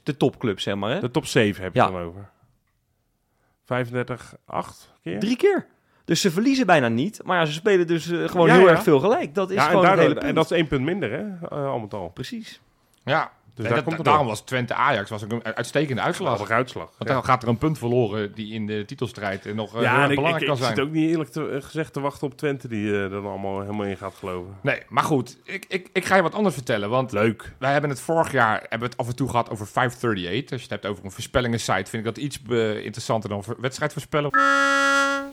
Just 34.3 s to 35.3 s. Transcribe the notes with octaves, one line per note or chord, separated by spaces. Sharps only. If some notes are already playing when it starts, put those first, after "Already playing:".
C#4 E6 G#6 A6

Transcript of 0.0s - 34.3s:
De topclubs, zeg maar. Hè? de top 7 heb je Ja. dan over. 35, 8 keer? Drie keer. Dus ze verliezen bijna niet. Maar ja, ze spelen dus eh, gewoon Ja, heel ja. erg veel gelijk. Dat is ja, en, gewoon het hele punt. en dat is één punt minder, hè? eh, al met al. Precies. Ja, Dus daar dat- komt het daarom op. was Twente-Ajax was ook een uitstekende uitslag. Lastige uitslag. Want Ja. dan gaat er een punt verloren die in de titelstrijd nog eh, Ja, heel ik, belangrijk ik, kan ik zijn. zit ook niet eerlijk te, eh, gezegd te wachten op Twente die eh, er dan allemaal helemaal in gaat geloven. Nee, maar goed, ik, ik, ik ga je wat anders vertellen. Want Leuk. wij hebben het vorig jaar hebben we het af en toe gehad over 538. Als je het hebt over een voorspellingen-site, vind ik dat iets interessanter dan wedstrijd voorspellen.